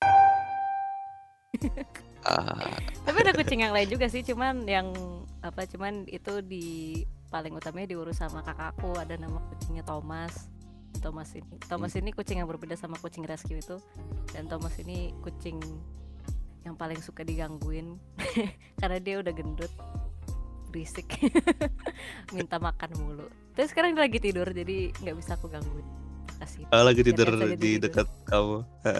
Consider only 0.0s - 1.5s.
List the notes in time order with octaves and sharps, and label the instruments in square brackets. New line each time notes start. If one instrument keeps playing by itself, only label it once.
[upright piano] G5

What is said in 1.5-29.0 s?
Ah, tapi ada kucing yang lain juga sih cuman yang apa cuman itu di paling utamanya diurus sama kakakku ada nama kucingnya Thomas. Thomas ini Thomas ini kucing yang berbeda sama kucing rescue itu. Dan Thomas ini kucing yang paling suka digangguin karena dia udah gendut berisik minta makan mulu terus sekarang dia lagi tidur jadi nggak bisa aku gangguin kasih ah, lagi tidur di tidur. dekat kamu.